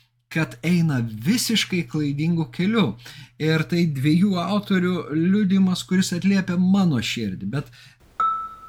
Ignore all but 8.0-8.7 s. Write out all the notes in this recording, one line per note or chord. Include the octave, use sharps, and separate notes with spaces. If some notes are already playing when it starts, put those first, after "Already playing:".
E6